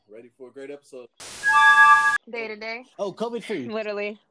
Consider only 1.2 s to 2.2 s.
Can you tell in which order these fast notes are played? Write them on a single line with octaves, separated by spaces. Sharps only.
G#6 A5 D6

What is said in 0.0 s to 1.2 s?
ready for a great episode.